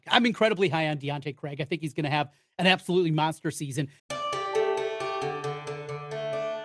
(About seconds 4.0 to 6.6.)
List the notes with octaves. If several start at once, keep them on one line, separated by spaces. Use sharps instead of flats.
D5
G4
A3
A3
G4
D3
D3
D3
D3
A3
D4